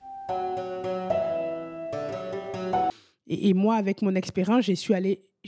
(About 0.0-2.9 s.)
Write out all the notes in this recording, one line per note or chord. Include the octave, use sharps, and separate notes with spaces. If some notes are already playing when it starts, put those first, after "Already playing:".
Already playing: G5
F#3 F#5
F#3
F#3
E3 E5
D3
G3
F#3
G3
F#3
E3 F#5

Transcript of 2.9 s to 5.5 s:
Et, moi, avec mon expérience, j'ai su aller